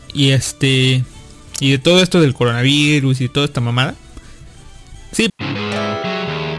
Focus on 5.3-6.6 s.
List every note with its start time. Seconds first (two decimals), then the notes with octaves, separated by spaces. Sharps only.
5.41 G#2 C#3 G#3 D4 E4
5.55 G#2 G#4 B4
5.72 G3 E4
6.04 F#3 G#4 D#5 E5
6.28 D#2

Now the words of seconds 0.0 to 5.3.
y este y de todo esto del coronavirus y toda esta mamada. Sí,